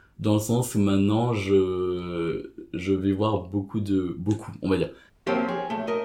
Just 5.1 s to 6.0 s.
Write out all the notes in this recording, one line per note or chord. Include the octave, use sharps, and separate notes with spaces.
B2 F3 F#3 A#3 C4 G4
G#4
B1 A3
A#4 D#5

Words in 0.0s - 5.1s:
dans le sens où maintenant je je vais voir beaucoup de beaucoup, on va dire.